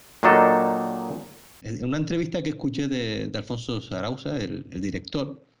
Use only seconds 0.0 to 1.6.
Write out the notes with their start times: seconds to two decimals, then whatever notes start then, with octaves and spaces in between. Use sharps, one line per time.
0.23 A#2 D#3 F#3 D4 D#4 A4